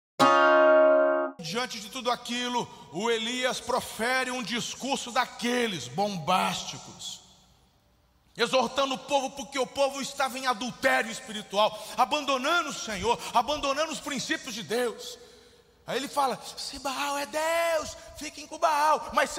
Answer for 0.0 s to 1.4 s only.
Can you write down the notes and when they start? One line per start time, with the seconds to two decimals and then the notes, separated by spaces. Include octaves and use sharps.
0.20 C#4 D#4 F4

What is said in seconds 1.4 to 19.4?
diante de tudo aquilo, o Elias profere um discurso daqueles bombásticos, exortando o povo, porque o povo estava em adultério espiritual, abandonando o Senhor, abandonando os princípios de Deus. Aí ele fala: se Baal é Deus, fiquem com Baal, mas se